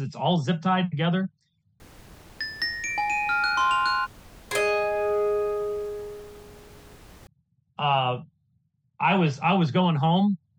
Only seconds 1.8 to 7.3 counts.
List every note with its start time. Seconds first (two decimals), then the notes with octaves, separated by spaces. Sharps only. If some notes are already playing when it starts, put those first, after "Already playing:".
2.41 A6
2.62 A#6
2.84 D7
2.98 G#5
3.10 D#7
3.29 F6
3.44 F#6
3.57 C6
3.71 F7
3.86 F#6
4.51 G#4 D#5